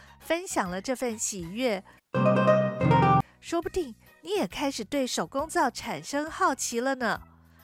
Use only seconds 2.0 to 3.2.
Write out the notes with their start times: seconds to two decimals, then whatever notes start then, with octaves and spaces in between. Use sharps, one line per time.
2.15 C3 G3 A#3 C5
2.26 D#5
2.36 C5
2.47 D#5
2.80 F2 C3 D#3 C5
2.91 A#4
3.02 G4